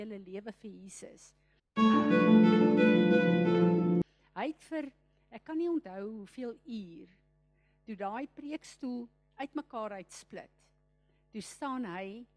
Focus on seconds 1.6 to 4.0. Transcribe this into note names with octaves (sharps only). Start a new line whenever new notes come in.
A3 C#5
D4
F3 B4
A3
F3 A4
D4
A3 B4
F3
F3 B4
F3
F3 A4
F3
F3